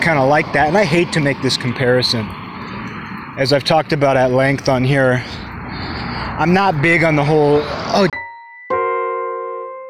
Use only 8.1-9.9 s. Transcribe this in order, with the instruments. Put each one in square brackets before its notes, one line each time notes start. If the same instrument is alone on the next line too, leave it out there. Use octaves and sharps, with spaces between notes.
[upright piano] A#5 B6
[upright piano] F#4 A#4 [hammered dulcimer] C5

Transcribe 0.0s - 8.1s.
kind of like that. And I hate to make this comparison. As I've talked about at length on here, I'm not big on the whole, oh,